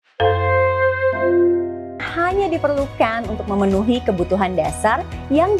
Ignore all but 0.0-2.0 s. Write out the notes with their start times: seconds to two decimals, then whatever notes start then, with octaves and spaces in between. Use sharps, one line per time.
0.20 F#2 A4 C5 F5
1.12 C3 F4 D#5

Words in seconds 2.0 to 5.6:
hanya diperlukan untuk memenuhi kebutuhan dasar yang